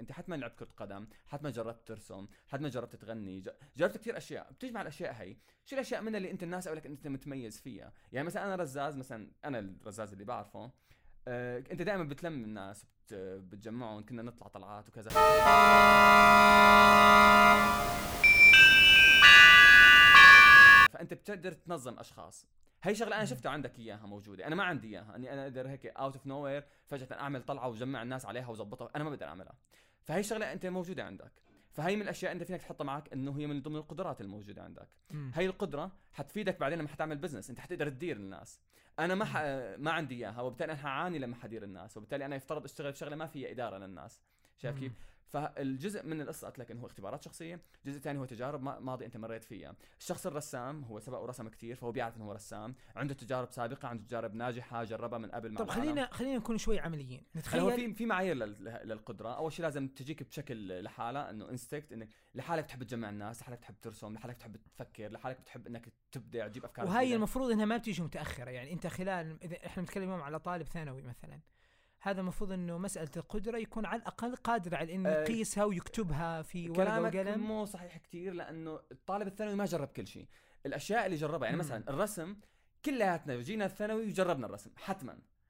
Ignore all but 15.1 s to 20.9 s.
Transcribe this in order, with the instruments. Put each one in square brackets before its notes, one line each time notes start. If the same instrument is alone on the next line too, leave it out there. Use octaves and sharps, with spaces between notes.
[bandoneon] A4 D#5
G#3 D5 F5 B5 D#6
[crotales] D7
G6 E7 F#7
D#7
D6 F#6 G#6 A6 B6 F7
C#6 D6 G#6 A6 D7 G7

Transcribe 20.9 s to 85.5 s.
فأنت بتقدر تنظم أشخاص. هي شغلة أنا شفتها عندك إياها موجودة. أنا ما عندي إياها. إني أنا أقدر هيك out of nowhere فجأة أعمل طلعة وجمع الناس عليها وظبطها. أنا ما بقدر أعملها. فهي شغلة أنت موجودة عندك. فهي من الأشياء أنت فيك تحطها معك إنه هي من ضمن القدرات الموجودة عندك. مم. هي القدرة حتفيدك بعدين لما حتعمل business أنت حتقدر تدير الناس. أنا ما ح... ما عندي إياها وبالتالي أنا حعاني لما حدير الناس وبالتالي أنا يفترض أشتغل في شغلة ما فيها إدارة للناس. شايف. كيف فالجزء من القصة قلت لك إنه هو اختبارات شخصية الجزء الثاني هو تجارب ما- ماضي أنت مريت فيها الشخص الرسام هو سبق ورسم كثير فهو بيعرف إنه هو رسام عنده تجارب سابقة عنده تجارب ناجحة جربها من قبل مع طب العالم. خلينا خلينا نكون شوي عمليين هلا هو نتخيل في في معايير لل- للقدرة أول شيء لازم تجيك بشكل لحالها إنه انستكت إنك لحالك بتحب تجمع الناس لحالك بتحب ترسم لحالك بتحب تفكر لحالك بتحب إنك تبدع تجيب أفكار وهي. المفروض إنها ما بتيجي متأخرة يعني أنت خلال إذا إحنا بنتكلم اليوم على طالب ثانوي مثلا هذا المفروض إنه مسألة القدرة يكون على الأقل قادر على إنه يقيسها ويكتبها في ورقة وقلم. مو صحيح كتير لأنه الطالب الثانوي ما جرب كل شيء. الأشياء اللي جربها يعني. مثلا الرسم كلياتنا جينا الثانوي وجربنا الرسم حتما.